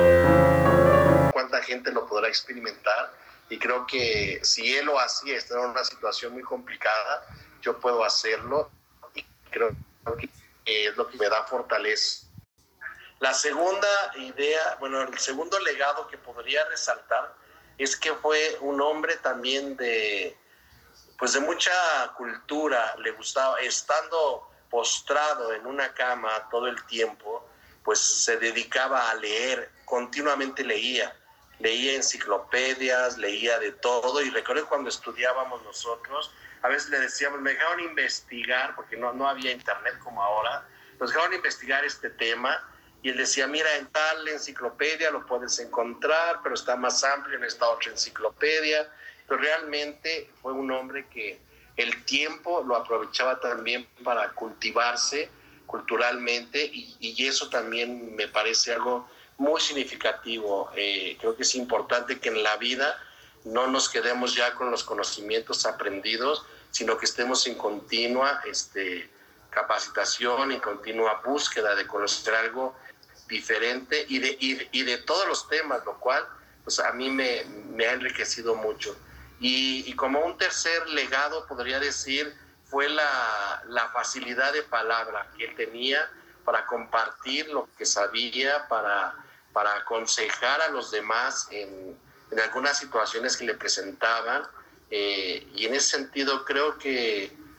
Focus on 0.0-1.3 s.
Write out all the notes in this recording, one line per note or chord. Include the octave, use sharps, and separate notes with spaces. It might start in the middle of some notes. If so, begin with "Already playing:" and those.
Already playing: F2 C5
C#3 E3
F2 C#5
D5
C#5
C#3 E3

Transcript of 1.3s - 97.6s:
¿cuánta gente lo podrá experimentar? Y creo que si él lo hacía, está en una situación muy complicada, yo puedo hacerlo y creo que es lo que me da fortaleza. La segunda idea, bueno, el segundo legado que podría resaltar es que fue un hombre también de, pues de mucha cultura, le gustaba, estando postrado en una cama todo el tiempo, pues se dedicaba a leer, continuamente leía, leía enciclopedias, leía de todo, y recuerdo cuando estudiábamos nosotros, a veces le decíamos, me dejaron investigar, porque no, no había internet como ahora, nos dejaron investigar este tema, y él decía, mira, en tal enciclopedia lo puedes encontrar, pero está más amplio en esta otra enciclopedia, pero realmente fue un hombre que el tiempo lo aprovechaba también para cultivarse culturalmente y, y eso también me parece algo muy significativo. Eh, creo que es importante que en la vida no nos quedemos ya con los conocimientos aprendidos, sino que estemos en continua este, capacitación, en continua búsqueda de conocer algo diferente y de, y, y de todos los temas, lo cual pues a mí me, me ha enriquecido mucho. Y, como un tercer legado, podría decir, fue la, la, facilidad de palabra que él tenía para compartir lo que sabía, para, para aconsejar a los demás en, en algunas situaciones que le presentaban. Eh, y en ese sentido creo que,